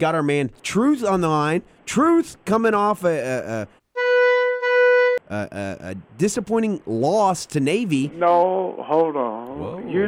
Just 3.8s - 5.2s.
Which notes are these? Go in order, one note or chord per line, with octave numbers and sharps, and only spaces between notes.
B4
B4